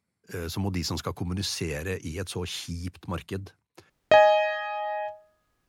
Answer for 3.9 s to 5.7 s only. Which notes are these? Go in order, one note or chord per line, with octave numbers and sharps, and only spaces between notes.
D#5 G#5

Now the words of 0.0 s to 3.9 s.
så må de som skal kommunisere i et så kjipt marked,